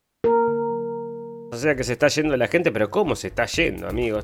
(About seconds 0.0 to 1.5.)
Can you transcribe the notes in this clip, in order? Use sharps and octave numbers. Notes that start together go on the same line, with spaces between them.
A#3 A#4
D3
F#3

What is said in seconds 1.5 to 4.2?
O sea que se está yendo la gente, pero ¿cómo se está yendo, amigos?